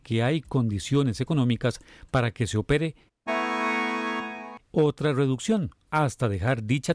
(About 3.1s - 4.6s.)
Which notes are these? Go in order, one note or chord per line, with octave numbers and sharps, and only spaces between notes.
A3 B3 E4 G#5 A#5 C#6